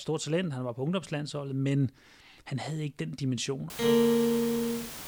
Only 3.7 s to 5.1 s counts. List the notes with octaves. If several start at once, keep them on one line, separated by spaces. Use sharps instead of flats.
D3 A#3